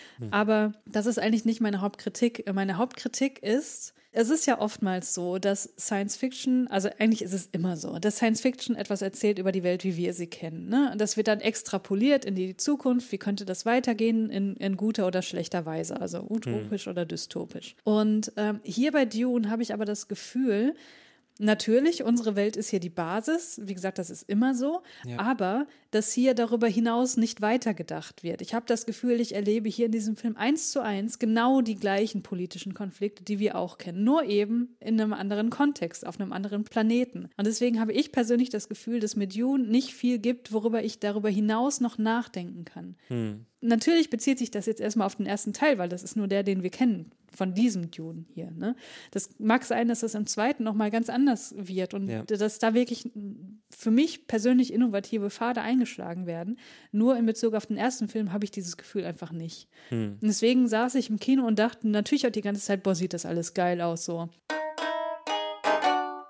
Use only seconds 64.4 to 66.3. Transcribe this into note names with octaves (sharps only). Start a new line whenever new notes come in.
D#4
D#4 E4
D#4 G#4
C3 G#3 A3 D#4
D4 F#4 D5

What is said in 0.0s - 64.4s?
Hm. Aber das ist eigentlich nicht meine Hauptkritik. Meine Hauptkritik ist, es ist ja oftmals so, dass Science Fiction, also eigentlich ist es immer so, dass Science Fiction etwas erzählt über die Welt, wie wir sie kennen. Ne? Das wird dann extrapoliert in die Zukunft. Wie könnte das weitergehen in, in guter oder schlechter Weise? Also utopisch hm. oder dystopisch. Und ähm, hier bei Dune habe ich aber das Gefühl, Natürlich, unsere Welt ist hier die Basis. Wie gesagt, das ist immer so. Ja. Aber dass hier darüber hinaus nicht weitergedacht wird. Ich habe das Gefühl, ich erlebe hier in diesem Film eins zu eins genau die gleichen politischen Konflikte, die wir auch kennen. Nur eben in einem anderen Kontext, auf einem anderen Planeten. Und deswegen habe ich persönlich das Gefühl, dass mit Dune nicht viel gibt, worüber ich darüber hinaus noch nachdenken kann. Hm natürlich bezieht sich das jetzt erstmal auf den ersten Teil, weil das ist nur der, den wir kennen von diesem Dune hier. Ne? Das mag sein, dass das im zweiten nochmal ganz anders wird und ja. dass da wirklich für mich persönlich innovative Pfade eingeschlagen werden. Nur in Bezug auf den ersten Film habe ich dieses Gefühl einfach nicht. Hm. Deswegen saß ich im Kino und dachte natürlich auch die ganze Zeit, boah, sieht das alles geil aus so.